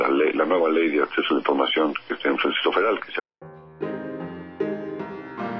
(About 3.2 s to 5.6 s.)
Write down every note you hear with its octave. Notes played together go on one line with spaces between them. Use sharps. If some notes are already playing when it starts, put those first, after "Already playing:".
D#2
D#3 G#3 C4 D#4
F2
D#3 G#3
C2
A#2 G3 A#3 F4